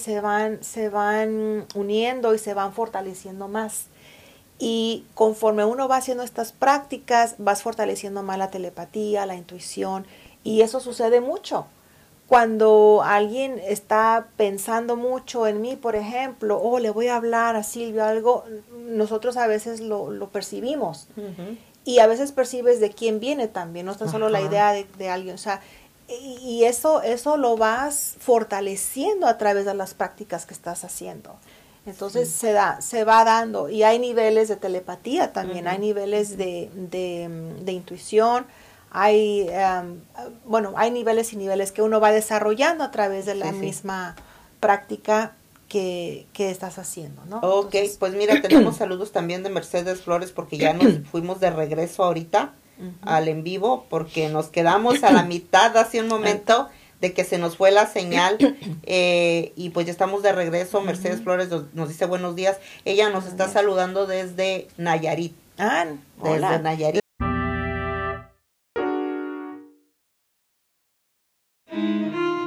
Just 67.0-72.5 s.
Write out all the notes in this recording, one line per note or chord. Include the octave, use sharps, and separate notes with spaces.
A#1 E2 B3 G4 D5 E5
D4 F#4 G#4 A#4
G#3 D#4 E4
D#3 F4